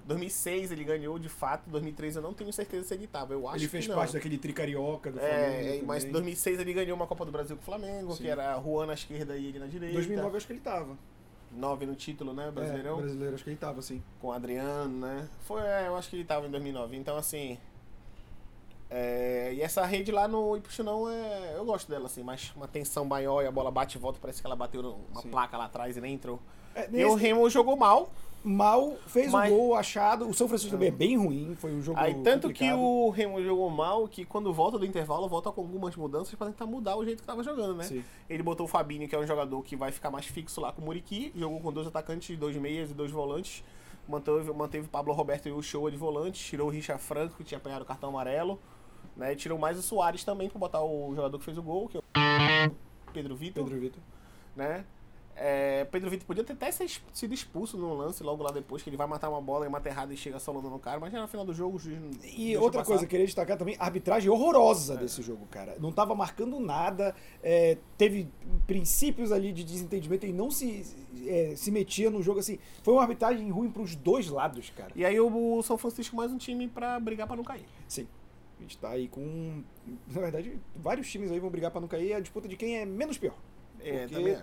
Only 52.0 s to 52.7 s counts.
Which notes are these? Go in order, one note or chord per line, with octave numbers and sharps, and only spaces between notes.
D3
D3
D#3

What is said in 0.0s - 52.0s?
2006 ele ganhou de fato. 2003 eu não tenho certeza se ele tava. Eu acho Ele fez que não. parte daquele tricarioca do Flamengo. É, é, mas em também. 2006 ele ganhou uma Copa do Brasil com o Flamengo, Sim. que era Juan na esquerda e ele na direita. 2009 eu acho que ele tava. 9 no título, né? É, Brasileirão. brasileiro, acho que ele tava, sim. com o Adriano, né? Foi, é, eu acho que ele tava em 2009. Então, assim. é, e essa rede lá no Ipuxinão, é, eu gosto dela, assim, mas uma tensão maior e a bola bate e volta, parece que ela bateu numa Sim. placa lá atrás e nem entrou. É, E o nesse- Remo jogou mal. Mal, fez Mas- o gol achado. O São Francisco também é bem ruim. Foi um jogo Aí, tanto que complicado. o Remo jogou mal, que quando volta do intervalo, volta com algumas mudanças pra tentar mudar o jeito que tava jogando, né? Sim. Ele botou o Fabinho, que é um jogador que vai ficar mais fixo lá com o Muriqui, jogou com dois atacantes, dois meias e dois volantes. Manteve, manteve o Pablo Roberto e o Show de volante, tirou o Richard Franco, que tinha apanhado o cartão amarelo, né? Tirou mais o Soares também pra botar o jogador que fez o gol, que é